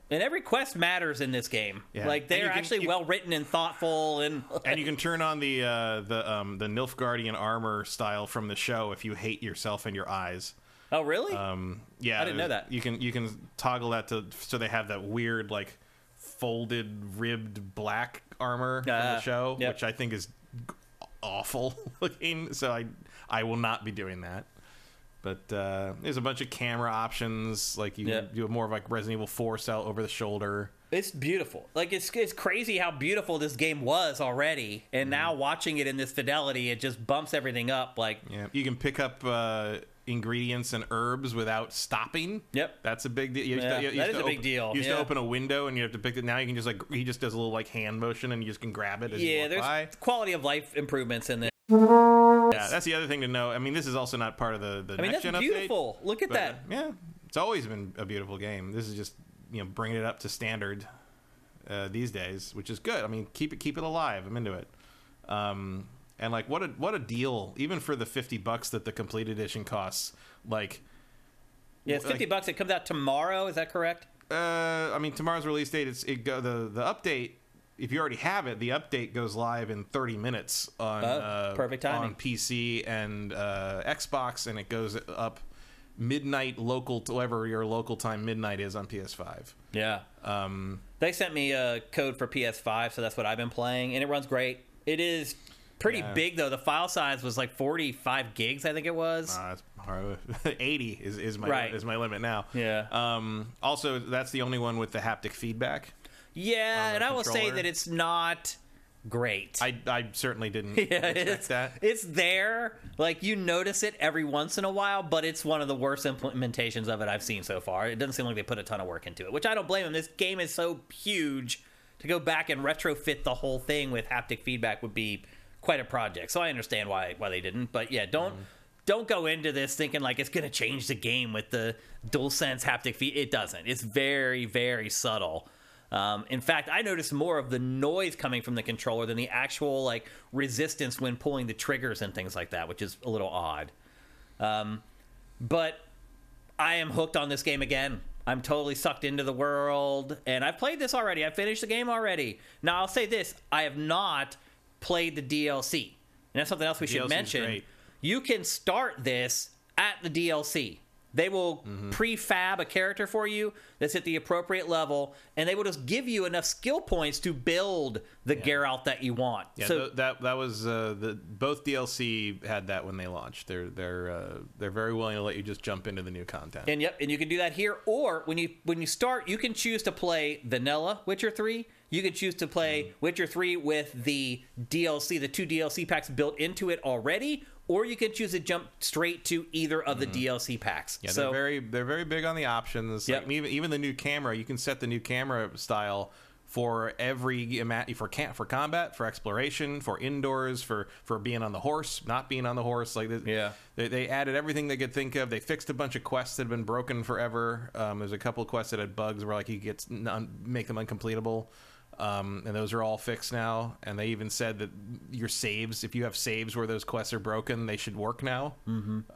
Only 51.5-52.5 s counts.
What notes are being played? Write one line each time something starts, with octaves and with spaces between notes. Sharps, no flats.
A3
A3
A#3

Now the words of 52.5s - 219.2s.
Yeah, that's the other thing to know. I mean, this is also not part of the the I mean, next that's beautiful. Look at update. that. Yeah, it's always been a beautiful game. This is just you know bringing it up to standard uh, these days, which is good. I mean, keep it keep it alive. I'm into it. Um, and like what a what a deal, even for the fifty bucks that the complete edition costs. Like. Yeah, it's fifty like- bucks. It comes out tomorrow. Is that correct? Uh, I mean, tomorrow's release date. It's it go the the update. If you already have it, the update goes live in 30 minutes on Oh, uh, perfect timing. on PC and uh, Xbox, and it goes up midnight local, whatever your local time midnight is on PS5. Yeah. Um, They sent me a code for PS5, so that's what I've been playing, and it runs great. It is pretty Yeah. big though. The file size was like 45 gigs, I think it was. uh, it's hard- 80 is, is my Right. is my limit now. Yeah. Um, also, that's the only one with the haptic feedback. yeah, and I will say that it's not great. I, I certainly didn't yeah, expect it's, that. it's there. Like you notice it every once in a while, but it's one of the worst implementations of it I've seen so far. It doesn't seem like they put a ton of work into it, which I don't blame them. This game is so huge to go back and retrofit the whole thing with haptic feedback would be quite a project. So I understand why why they didn't. But yeah, don't don't go into this thinking like it's going to change the game with the DualSense haptic feed. It doesn't. It's very very subtle. Um, in fact, I noticed more of the noise coming from the controller than the actual like resistance when pulling the triggers and things like that, which is a little odd. Um, but I am hooked on this game again. I'm totally sucked into the world, and I've played this already. I finished the game already. Now I'll say this: I have not played the DLC, and that's something else we should DLC 's mention. great. You can start this at the DLC. They will Mm-hmm. prefab a character for you that's at the appropriate level, and they will just give you enough skill points to build the Geralt that you want. Yeah, so th- that that was uh, the both DLC had that when they launched. They're they're uh, they're very willing to let you just jump into the new content. And yep, and you can do that here. Or when you when you start, you can choose to play vanilla Witcher three. You can choose to play Witcher three with the DLC, the two DLC packs built into it already, or you can choose to jump straight to either of the DLC packs. yeah, so they're very they're very big on the options. Yep. Like, even even the new camera, you can set the new camera style for every for can for combat, for exploration, for indoors, for for being on the horse, not being on the horse. Like Yeah. they, they added everything they could think of. They fixed a bunch of quests that had been broken forever. Um, there's a couple of quests that had bugs where like you get non- make them uncompletable. Um, and those are all fixed now. And they even said that your saves, if you have saves where those quests are broken, they should work now. Mm-hmm.